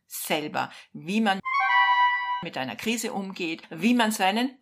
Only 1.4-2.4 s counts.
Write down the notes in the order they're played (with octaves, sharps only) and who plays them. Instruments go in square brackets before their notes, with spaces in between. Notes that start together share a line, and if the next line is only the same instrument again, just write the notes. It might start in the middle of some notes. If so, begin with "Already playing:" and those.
[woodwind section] C6
C#6
G5
B5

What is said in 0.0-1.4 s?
selber, wie man